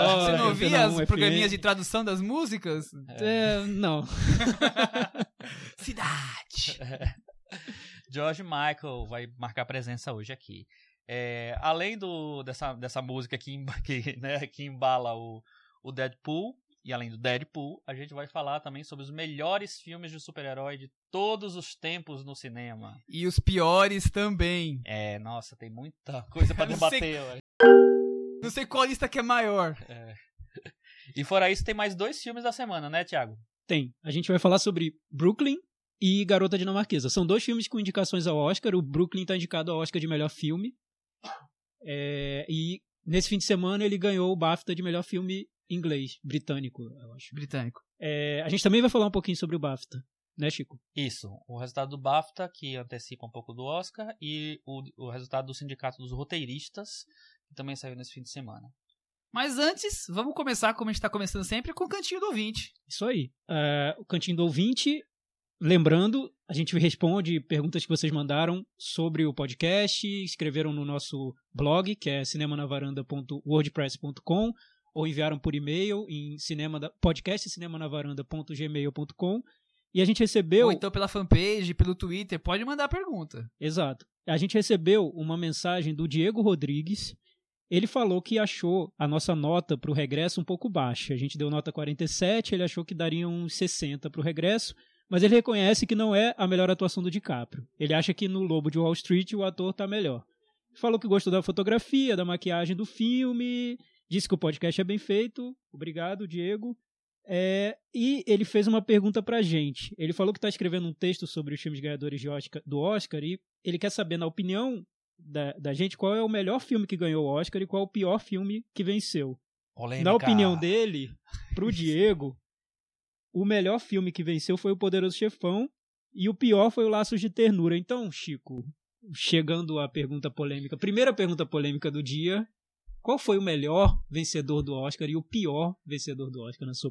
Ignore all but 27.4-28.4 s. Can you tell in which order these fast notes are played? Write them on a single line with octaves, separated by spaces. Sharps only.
A#4 B3 G4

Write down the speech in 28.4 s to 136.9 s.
Não sei qual lista que é maior. E fora isso, tem mais dois filmes da semana, né, Thiago? Tem. A gente vai falar sobre Brooklyn e Garota Dinamarquesa. São dois filmes com indicações ao Oscar. O Brooklyn está indicado ao Oscar de melhor filme. É, e nesse fim de semana ele ganhou o BAFTA de melhor filme inglês, britânico, eu acho. Britânico. É, a gente também vai falar um pouquinho sobre o BAFTA, né, Chico? Isso, o resultado do BAFTA, que antecipa um pouco do Oscar, e o, o resultado do Sindicato dos Roteiristas, que também saiu nesse fim de semana. Mas antes, vamos começar, como a gente tá começando sempre, com o Cantinho do Ouvinte. Isso aí. É, o Cantinho do Ouvinte, lembrando, a gente responde perguntas que vocês mandaram sobre o podcast, escreveram no nosso blog, que é cinemanavaranda.wordpress.com, ou enviaram por e-mail em cinema podcast cinemanavaranda.gmail.com. E a gente recebeu. Ou então pela fanpage, pelo Twitter, pode mandar pergunta. Exato. A gente recebeu uma mensagem do Diego Rodrigues. Ele falou que achou a nossa nota para o regresso um pouco baixa. A gente deu nota 47, ele achou que daria uns 60 para o regresso, mas ele reconhece que não é a melhor atuação do DiCaprio. Ele acha que no Lobo de Wall Street o ator está melhor. Falou que gostou da fotografia, da maquiagem do filme, disse que o podcast é bem feito. Obrigado, Diego. É, e ele fez uma pergunta pra gente. Ele falou que está escrevendo um texto sobre os filmes ganhadores de Oscar- do Oscar e ele quer saber, na opinião da, da gente, qual é o melhor filme que ganhou o Oscar e qual é o pior filme que venceu. Polêmica. Na opinião dele, pro Diego, o melhor filme que venceu foi O Poderoso Chefão e o pior foi o Laços de Ternura. Então, Chico, chegando à pergunta polêmica, primeira pergunta polêmica do dia, qual foi o melhor vencedor do Oscar e o pior vencedor do Oscar, na sua